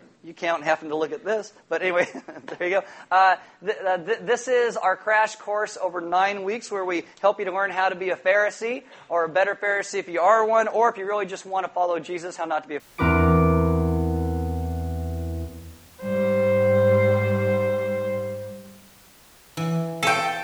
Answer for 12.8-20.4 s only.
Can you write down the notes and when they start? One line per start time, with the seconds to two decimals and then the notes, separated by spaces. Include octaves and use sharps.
12.98 E2 C4 A#4 B4 D6 D7
16.02 G#2 G3 C5
19.57 E3
20.03 A4 G5 G#5